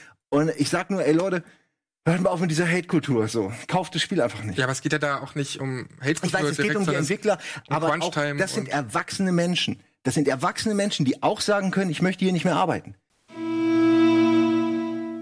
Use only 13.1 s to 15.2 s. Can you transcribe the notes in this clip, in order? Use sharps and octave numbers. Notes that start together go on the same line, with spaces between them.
A#2 E4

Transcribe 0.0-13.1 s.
Und ich sag nur, ey Leute, hört mal auf mit dieser Hate-Kultur. So, kauft das Spiel einfach nicht. Ja, aber es geht ja da auch nicht um hate Ich weiß, es geht um die Entwickler, um aber auch, das sind erwachsene Menschen. Das sind erwachsene Menschen, die auch sagen können, ich möchte hier nicht mehr arbeiten.